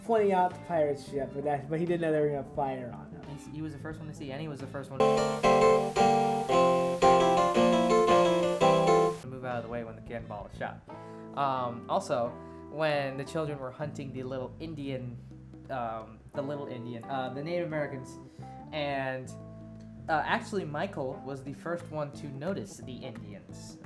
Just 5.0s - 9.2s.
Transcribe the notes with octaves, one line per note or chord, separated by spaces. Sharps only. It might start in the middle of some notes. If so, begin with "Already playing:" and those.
Already playing: D3 A3 C4
A#4 D5
D3 G3 A#3 C5 E5
A4 C5
D3 G3 A#3 G4 A#4
C3 F3 C4
C3 F3 C4 G4 A#4
E4 G4
D4 F4
A#2 F3 A#3 D4
E4
F4 A4
A#2 F3 A#3 D4 F4
E4
D4
E3 G3 C4 E4
F4 A4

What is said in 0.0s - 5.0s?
pointing out the pirate ship, but that, but he didn't know they were gonna fire on him. He's, he was the first one to see, and he was the first one